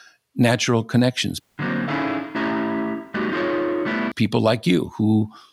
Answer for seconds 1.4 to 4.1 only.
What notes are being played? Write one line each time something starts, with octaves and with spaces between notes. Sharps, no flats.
D3 F#3 G#3 A#3 C4
C#4 D#4 E4 G#4 A4 F5
A3 C#4 E4 G4 E5 A#5
G3 A3 B3 D#4 F#4 G4
D#4 F4 G#4 A#4 C#5
G3 A3 B3 E4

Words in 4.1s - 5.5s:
People like you who,